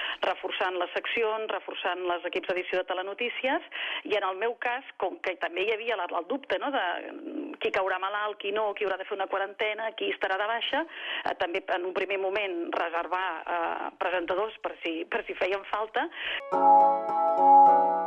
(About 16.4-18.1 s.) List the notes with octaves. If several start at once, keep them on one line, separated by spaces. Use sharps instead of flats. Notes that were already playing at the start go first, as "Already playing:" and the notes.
Already playing: C#5
F#3 A3 C#4 E4
A3 E4 E5
A3 E4 F#5
G#5
F#3 C#4 E4 F#5
F#3 B3 D4 E5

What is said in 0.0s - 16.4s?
reforçant les seccions, reforçant les equips d'edició de telenotícies i en el meu cas, com que també hi havia el dubte no, de qui caurà malalt, qui no, qui haurà de fer una quarantena, qui estarà de baixa, eh, també en un primer moment reservar eh, presentadors per si, per si feien falta.